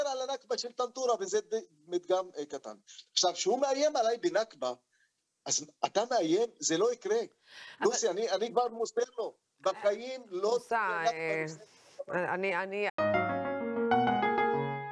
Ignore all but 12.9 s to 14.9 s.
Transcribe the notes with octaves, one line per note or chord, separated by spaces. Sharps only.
G#2 D#5
F#3 F5
C#4
C#4
A#3
A#3
B2 F#5
G#3 F#5
A#3 G#4
A#3 G#4
C#3